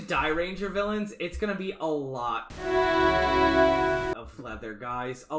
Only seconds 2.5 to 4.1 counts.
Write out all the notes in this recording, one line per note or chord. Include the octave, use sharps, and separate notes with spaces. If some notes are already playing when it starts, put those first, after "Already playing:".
E4 F#4
C#2 C#3 E3